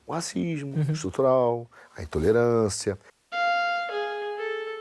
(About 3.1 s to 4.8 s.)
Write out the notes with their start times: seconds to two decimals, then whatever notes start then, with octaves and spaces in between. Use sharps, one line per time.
3.32 F5
3.91 G#4
4.38 A4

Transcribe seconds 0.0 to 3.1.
O racismo uhum. estrutural, a intolerância.